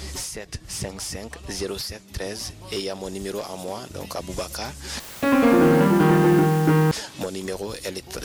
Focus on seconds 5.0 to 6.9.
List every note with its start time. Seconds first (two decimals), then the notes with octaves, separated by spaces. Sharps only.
5.23 C#4
5.32 C4
5.42 A#3
5.52 F3
5.61 D#3
5.71 F3
5.81 G3
5.90 F3
6.00 D#3
6.09 F3
6.24 F3
6.39 D#3
6.67 D#3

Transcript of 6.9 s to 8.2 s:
Mon numéro est le